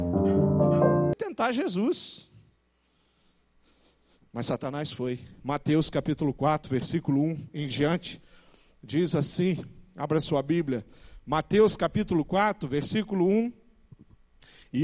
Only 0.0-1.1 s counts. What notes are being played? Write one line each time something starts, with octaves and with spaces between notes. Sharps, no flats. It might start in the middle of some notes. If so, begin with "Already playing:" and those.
Already playing: F2
G2
D3
F3 D5
F3 C5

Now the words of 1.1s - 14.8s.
tentar Jesus. Mas Satanás foi. Mateus capítulo 4, versículo 1 em diante, diz assim: abra sua Bíblia. Mateus capítulo 4, versículo 1. E